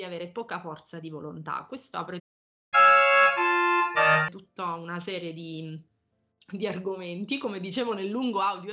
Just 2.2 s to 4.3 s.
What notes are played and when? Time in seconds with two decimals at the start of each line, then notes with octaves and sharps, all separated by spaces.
2.74 C#5 F5 G#5 C#6 E6 F6
3.36 F4 A5
3.96 D#3 D5 D#5 A5 D6 F6